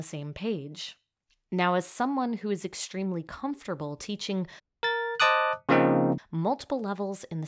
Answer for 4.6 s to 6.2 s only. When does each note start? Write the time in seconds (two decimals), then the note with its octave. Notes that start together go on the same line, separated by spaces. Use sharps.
4.83 A#4 A6
5.20 C5 D#5 A5 D6 D#6 F#6
5.69 C#3 F3 A#3 C4 D#4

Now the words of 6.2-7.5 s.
multiple levels in the